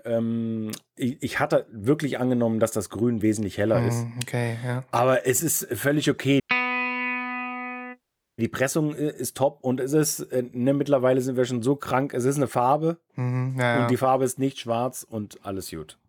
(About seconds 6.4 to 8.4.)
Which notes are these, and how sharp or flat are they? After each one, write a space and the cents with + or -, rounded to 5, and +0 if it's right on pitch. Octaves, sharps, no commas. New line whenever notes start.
B3 +15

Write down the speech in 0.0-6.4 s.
Ähm, ich, ich hatte wirklich angenommen, dass das Grün wesentlich heller ist. Hm, Okay, ja. Aber es ist völlig okay.